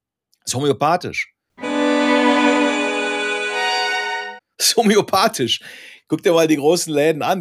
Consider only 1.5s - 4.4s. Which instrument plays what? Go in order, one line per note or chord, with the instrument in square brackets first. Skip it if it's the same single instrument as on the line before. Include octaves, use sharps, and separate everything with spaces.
[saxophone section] G#3 B4 [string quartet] B3 D4
[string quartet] F#5 A#5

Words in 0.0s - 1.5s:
Das ist homöopathisch.